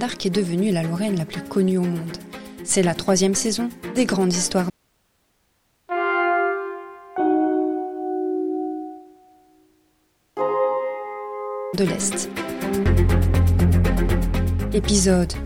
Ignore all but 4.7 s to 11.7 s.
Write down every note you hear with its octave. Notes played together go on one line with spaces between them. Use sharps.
F4 G4
D#4 F#4 F#5
G#4 C5 A#5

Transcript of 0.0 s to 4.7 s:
d'Arc est devenue la Lorraine la plus connue au monde. C'est la troisième saison des Grandes Histoires